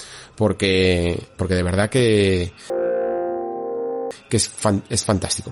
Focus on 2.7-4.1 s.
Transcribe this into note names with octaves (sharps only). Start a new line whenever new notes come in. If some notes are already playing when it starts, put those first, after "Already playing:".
Already playing: A#2 G4 C5
F3
A#2
C3
D#3
C3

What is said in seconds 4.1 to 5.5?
que es, es fantástico.